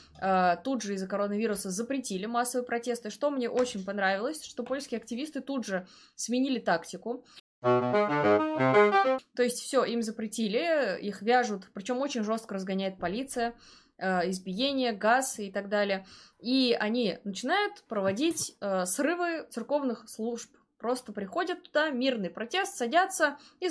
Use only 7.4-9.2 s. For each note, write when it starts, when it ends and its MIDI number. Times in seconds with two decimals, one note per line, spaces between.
7.65 7.79 47
7.80 7.93 47
7.93 8.03 56
8.09 8.20 50
8.23 8.35 44
8.38 8.56 63
8.57 8.70 48
8.74 8.87 56
8.92 9.03 67
9.04 9.14 60